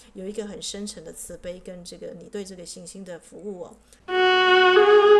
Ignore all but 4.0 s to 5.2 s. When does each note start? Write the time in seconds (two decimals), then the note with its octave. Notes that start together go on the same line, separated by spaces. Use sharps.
4.11 F#4
4.76 G#4